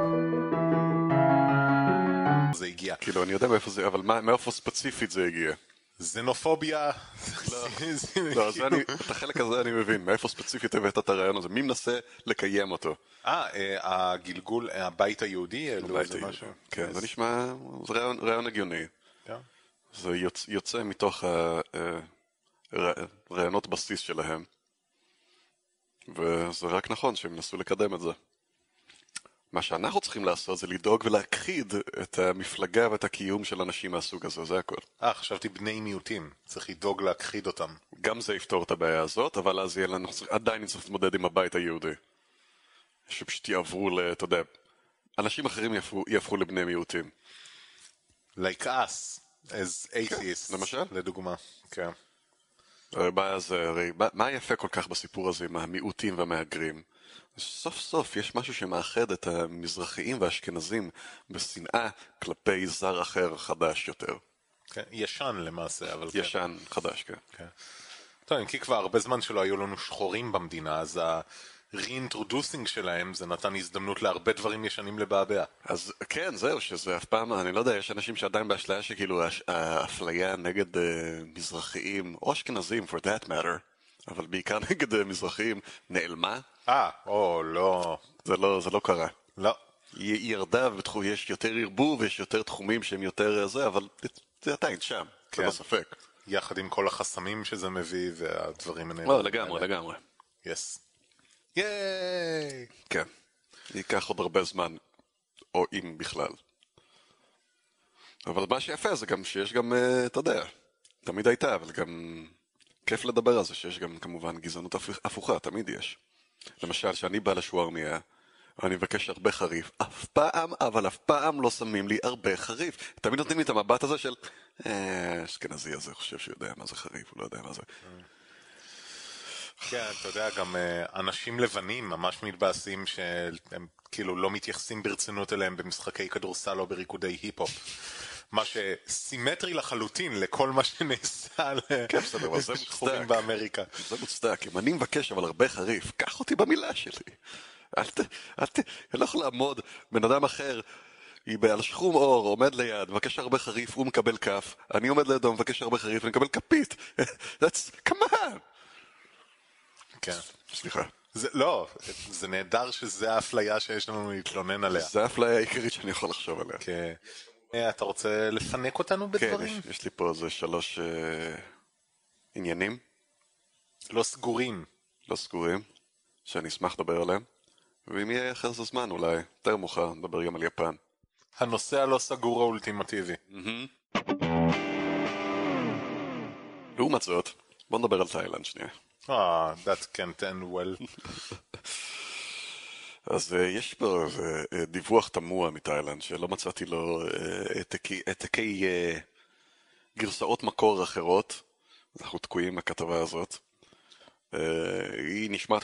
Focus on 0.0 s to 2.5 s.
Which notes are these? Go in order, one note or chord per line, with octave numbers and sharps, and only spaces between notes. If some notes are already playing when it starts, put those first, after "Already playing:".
Already playing: E3 D5
B3
B3
E3 E5
E3
E3
C#3 E5
C#4
C#3
C#4
F#3
C#4
D3 F#5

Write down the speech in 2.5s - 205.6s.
זה הגיע? כאילו, אני יודע מאיפה זה, אבל מאיפה ספציפית זה הגיע? זנופוביה. לא, זה אני, את החלק הזה אני מבין, מאיפה ספציפית הבאת את הרעיון הזה, מי מנסה לקיים אותו? אה, אה, הגלגול, הבית היהודי, הבית איזה היהודי. משהו. כן, זה נשמע, זה רעיון- רעיון הגיוני. זה יוצ- יוצא מתוך הרעיונות בסיס שלהם, וזה רק נכון שהם ינסו לקדם את זה. מה שאנחנו צריכים לעשות זה לדאוג ולהכחיד את המפלגה ואת הקיום של אנשים מהסוג הזה, זה הכל. אה, חשבתי בני מיעוטים, צריך לדאוג להכחיד אותם. גם זה יפתור את הבעיה הזאת, אבל אז יהיה לנו, עדיין נצטרך להתמודד עם הבית היהודי. שפשוט יעברו ל... אתה יודע, אנשים אחרים יהפכו, יהפכו לבני מיעוטים. Like us, as atheists, למשל. לדוגמה. כן. הבעיה זה, הרי, מה- מה יפה כל כך בסיפור הזה עם המיעוטים והמהגרים? סוף סוף יש משהו שמאחד את המזרחיים והאשכנזים בשנאה כלפי זר אחר חדש יותר. כן. ישן למעשה, אבל כן. ישן, חדש, כן. כן. טוב, אם כי כבר הרבה זמן שלא היו לנו שחורים במדינה, אז ה-reintroducing שלהם זה נתן הזדמנות להרבה דברים ישנים לבעבע. אז כן, זהו, שזה אף פעם, אני לא יודע, יש אנשים שעדיין באשליה שכאילו הש- האפליה נגד uh, מזרחיים, או אשכנזים for that matter, אבל בעיקר נגד uh, מזרחיים, נעלמה. אה, או, לא, זה לא, זה לא קרה. לא. היא ירדה, ובתחום יש יותר ערבוב, ויש יותר תחומים שהם יותר זה, אבל זה עדיין שם, כן. ללא ספק. יחד עם כל החסמים שזה מביא והדברים האלה. לא, לגמרי, לגמרי. יס. ייי! כן. ייקח עוד הרבה זמן, או אם בכלל. אבל מה שיפה זה גם שיש גם, אה, אתה יודע, תמיד הייתה, אבל גם כיף לדבר על זה, שיש גם כמובן גזענות הפ- הפוכה, תמיד יש. למשל, כשאני בא לשווארמיה, אני מבקש הרבה חריף, אף פעם, אבל אף פעם לא שמים לי הרבה חריף. תמיד נותנים לי את המבט הזה של, אה, האשכנזי הזה חושב שהוא יודע מה זה חריף, הוא לא יודע מה זה. כן, אתה יודע, גם אה, אנשים לבנים ממש מתבאסים שהם כאילו לא מתייחסים ברצינות אליהם במשחקי כדורסל או בריקודי היפ-הופ. מה שסימטרי לחלוטין לכל מה שנעשה כן, לשחורים מוצדק. באמריקה. זה מוצדק, אם אני מבקש אבל הרבה חריף, קח אותי במילה שלי. אל ת... אל ת... אני לא יכול לעמוד, בן אדם אחר, היא על שחום אור, עומד ליד, מבקש הרבה חריף, הוא מקבל כף, אני עומד לידו, מבקש הרבה חריף, אני מקבל כפית. That's... come on! כן. סליחה. זה, לא, זה נהדר שזה האפליה שיש לנו להתלונן עליה. זה האפליה העיקרית שאני יכול לחשוב עליה. כן. אה, אתה רוצה לפנק אותנו כן, בדברים? יש, יש לי פה איזה שלוש אה, עניינים לא סגורים. לא סגורים, שאני אשמח לדבר עליהם, ואם יהיה אחר זה זמן אולי, יותר מאוחר, נדבר גם על יפן. הנושא הלא סגור האולטימטיבי. לעומת זאת, בוא נדבר על תאילנד שנייה. אה, that can't end well. אז uh, יש פה איזה uh, דיווח תמוה מתאילנד, שלא מצאתי לו העתקי, גרסאות מקור אחרות. אנחנו תקועים בכתבה הזאת. היא נשמעת